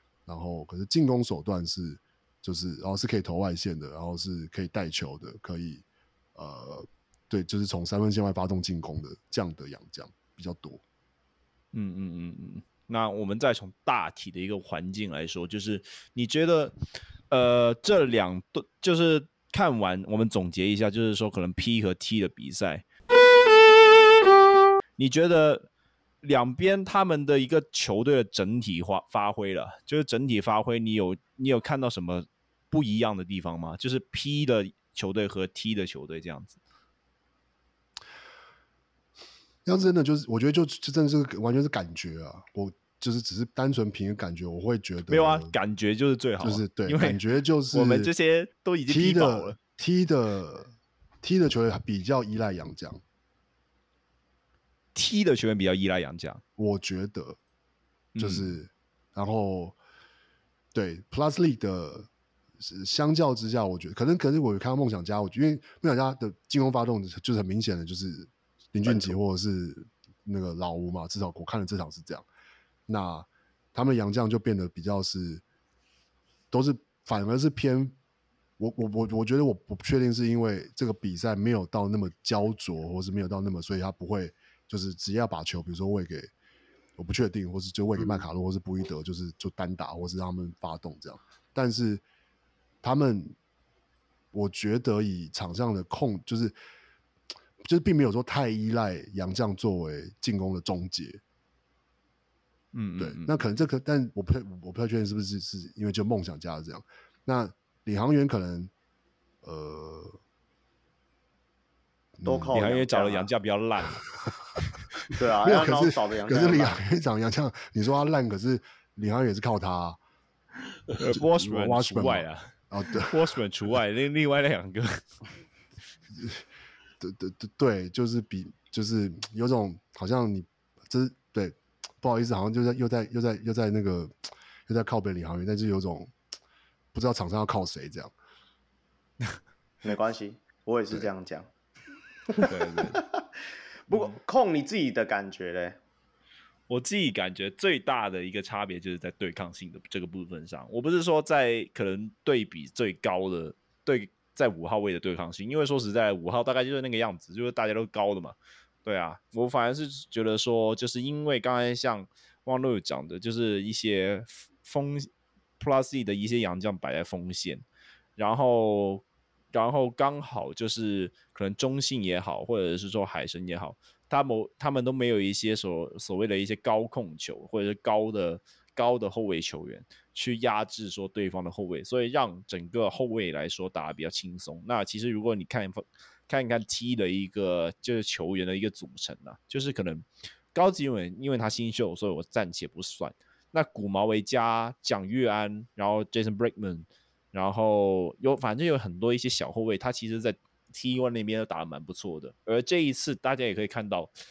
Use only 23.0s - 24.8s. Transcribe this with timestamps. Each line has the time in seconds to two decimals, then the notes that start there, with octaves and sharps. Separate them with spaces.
23.12 B4
23.50 A4
24.25 G4